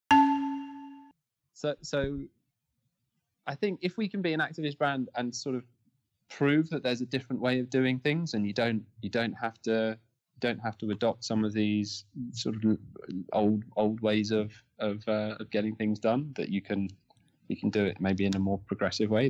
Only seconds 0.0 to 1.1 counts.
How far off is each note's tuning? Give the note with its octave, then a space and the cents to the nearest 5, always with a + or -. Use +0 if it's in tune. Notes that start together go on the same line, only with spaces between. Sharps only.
C#4 +0 A5 +0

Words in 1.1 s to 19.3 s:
so so I think if we can be an activist brand and sort of prove that there's a different way of doing things, and you don't you don't have to don't have to adopt some of these sort of old old ways of of, uh, of getting things done. That you can you can do it maybe in a more progressive way.